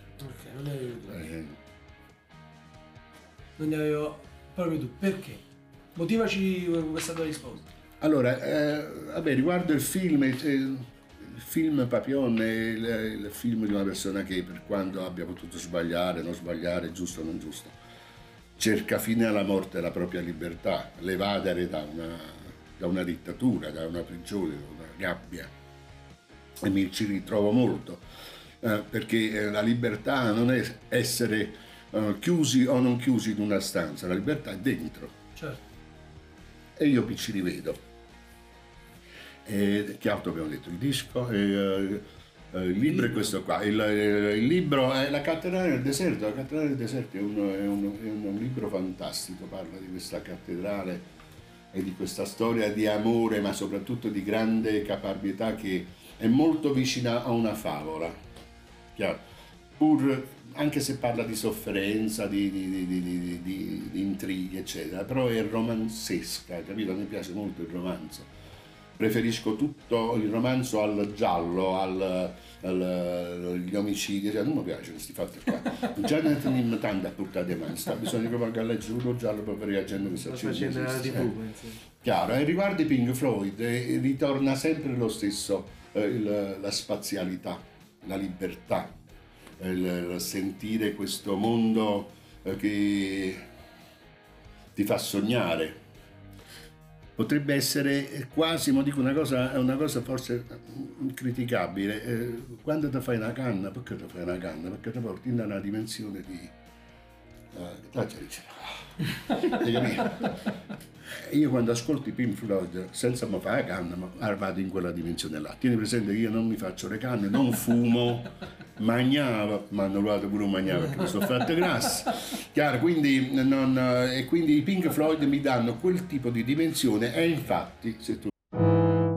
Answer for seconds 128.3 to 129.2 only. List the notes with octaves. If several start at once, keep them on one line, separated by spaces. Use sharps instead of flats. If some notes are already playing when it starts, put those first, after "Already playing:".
G#2 E3